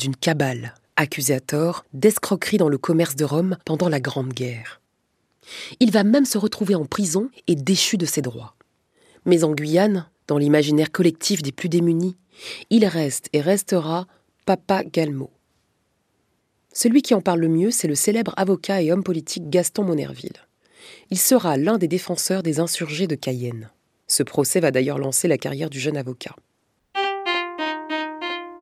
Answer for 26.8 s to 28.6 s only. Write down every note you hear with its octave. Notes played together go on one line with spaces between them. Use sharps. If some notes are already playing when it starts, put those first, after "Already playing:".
G4
F4
D#4
D#4
F4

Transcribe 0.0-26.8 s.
d'une cabale, accusé à tort d'escroquerie dans le commerce de Rome pendant la Grande Guerre. Il va même se retrouver en prison et déchu de ses droits. Mais en Guyane, dans l'imaginaire collectif des plus démunis, il reste et restera Papa Galmo. Celui qui en parle le mieux, c'est le célèbre avocat et homme politique Gaston Monerville. Il sera l'un des défenseurs des insurgés de Cayenne. Ce procès va d'ailleurs lancer la carrière du jeune avocat.